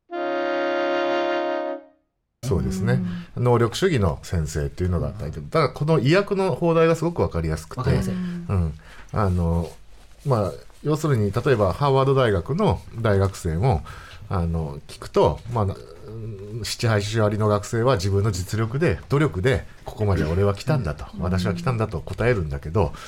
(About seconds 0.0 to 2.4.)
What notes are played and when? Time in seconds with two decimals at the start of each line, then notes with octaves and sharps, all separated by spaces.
0.12 C#4 D#4 F4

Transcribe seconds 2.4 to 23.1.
うんそうですね、能力主義の先生っていうのが大体、ただこの医薬の放題がすごくわかりやすくて、わかりやすい。うん、あのまあ要するに例えばハーバード大学の大学生もあの聞くと、まあ、うん 78割の学生は自分の実力で努力でここまで俺は来たんだと、私は来たんだと答えるんだけど